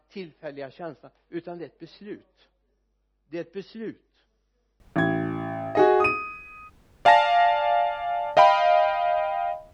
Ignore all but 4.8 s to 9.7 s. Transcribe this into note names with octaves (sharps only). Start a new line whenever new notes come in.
A1 G#6
F#4 G#4 D#5
D#6 D#7
D5 F5 G#5 A5 A#6
D#5 F5 G5 B5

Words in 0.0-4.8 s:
tillfälliga känslan utan det är ett beslut. Det är ett beslut